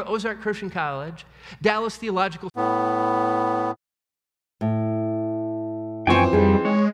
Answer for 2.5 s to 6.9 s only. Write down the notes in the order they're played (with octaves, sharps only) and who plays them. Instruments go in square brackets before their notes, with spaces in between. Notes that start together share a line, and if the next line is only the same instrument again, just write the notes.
[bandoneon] A2 B3
[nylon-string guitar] A2
[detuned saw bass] F#2 [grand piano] E3 F3 C4 [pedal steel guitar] G5 G#5 C#6
[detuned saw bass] F2 [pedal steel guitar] G3 [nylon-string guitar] D#4 G#4
[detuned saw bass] G#3 [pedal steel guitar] C#5